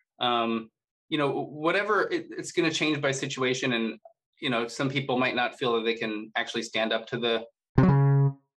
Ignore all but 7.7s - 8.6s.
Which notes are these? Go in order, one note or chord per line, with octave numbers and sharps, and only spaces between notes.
C3
F#3
C#3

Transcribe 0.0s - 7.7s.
Um, you know whatever it, it's going to change by situation and you know some people might not feel that they can actually stand up to the